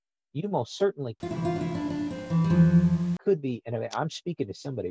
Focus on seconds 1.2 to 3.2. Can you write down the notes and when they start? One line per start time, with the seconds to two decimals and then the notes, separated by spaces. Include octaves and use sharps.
1.23 F4
1.30 D2 C3 E3 E4
1.45 F4
1.56 D4
1.61 E4
1.75 D4
1.90 D4
2.11 C4
2.30 E3
2.44 G3
2.50 F2 E3 F3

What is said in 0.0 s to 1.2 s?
You most certainly